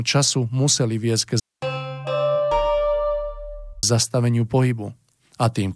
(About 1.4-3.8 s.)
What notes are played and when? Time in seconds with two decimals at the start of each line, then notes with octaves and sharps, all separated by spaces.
1.62 C#3 C4
2.07 C4 D5
2.51 D1 A#4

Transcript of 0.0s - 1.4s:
času museli viesť k